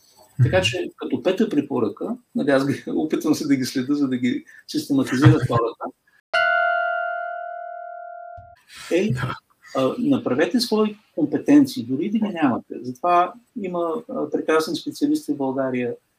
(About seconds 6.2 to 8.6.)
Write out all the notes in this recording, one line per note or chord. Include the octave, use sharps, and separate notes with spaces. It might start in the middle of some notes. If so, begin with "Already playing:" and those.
E5 F5 F6 F#6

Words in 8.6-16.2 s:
е а, направете свои компетенции, дори да ги нямате. Затова има а, прекрасни специалисти в България,